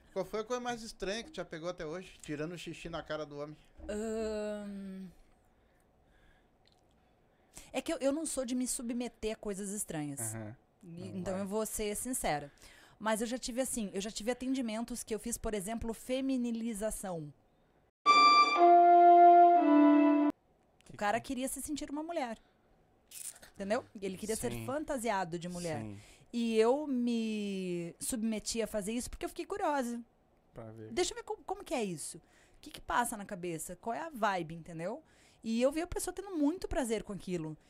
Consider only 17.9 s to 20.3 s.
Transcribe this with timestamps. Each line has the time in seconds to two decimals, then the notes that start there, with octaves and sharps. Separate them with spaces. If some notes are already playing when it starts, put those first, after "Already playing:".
18.07 D6
18.60 F4
19.58 D4 E4